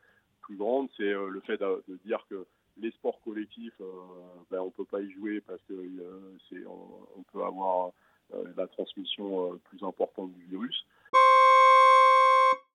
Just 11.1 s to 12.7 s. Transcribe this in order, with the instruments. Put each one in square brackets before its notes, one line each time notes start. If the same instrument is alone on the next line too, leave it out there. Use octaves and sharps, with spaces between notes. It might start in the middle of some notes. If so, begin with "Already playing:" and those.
[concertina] C5 C#6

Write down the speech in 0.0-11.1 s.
plus grande, c'est euh, le fait de, dire que les sports collectifs, euh, ben, on peut pas y jouer parce que c'est on, peut avoir la transmission plus importante du virus.